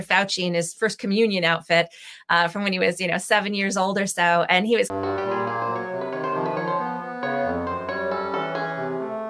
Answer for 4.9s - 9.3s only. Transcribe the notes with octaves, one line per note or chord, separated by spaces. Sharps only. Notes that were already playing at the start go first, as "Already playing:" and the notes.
Already playing: G2
G3 F#4
G4
A#2
G#4
A#3 G#4
C5
F#3
C#5
C3
B4
D#3 C#5
C5
F3
B4
F3 C#5
C5
B3
B3
C#3 C#5
F2
F#2 C5
G3 C#5
C#4 A4
E3 A4
C#4 G#4
C3
A3